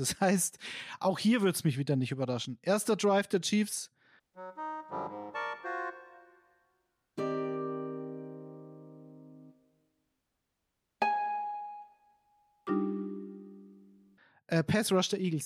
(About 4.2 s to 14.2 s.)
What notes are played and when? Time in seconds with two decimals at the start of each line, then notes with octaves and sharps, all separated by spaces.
4.36 F#3
4.57 D#4
4.91 F#2 D3 F3 G3
5.07 G#2
5.35 A#4 D5 A5 C#6
5.64 F4 F#4 C5
7.17 D#3 C4 G4 A#4 D5
11.02 G#5
12.67 G3 D4 D#4 F4 G4 D6